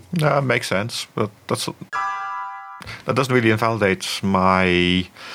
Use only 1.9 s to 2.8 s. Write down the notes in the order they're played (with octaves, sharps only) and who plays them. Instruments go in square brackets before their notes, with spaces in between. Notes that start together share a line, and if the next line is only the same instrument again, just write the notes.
[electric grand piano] G5 B5 D6 E6 F6 G#6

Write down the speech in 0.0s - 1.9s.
No, makes sense, but that's